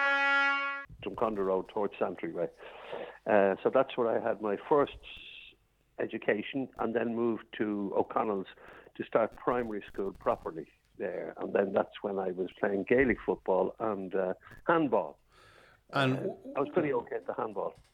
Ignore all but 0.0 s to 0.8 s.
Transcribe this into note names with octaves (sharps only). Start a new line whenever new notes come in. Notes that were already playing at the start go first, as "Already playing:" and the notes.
Already playing: C#4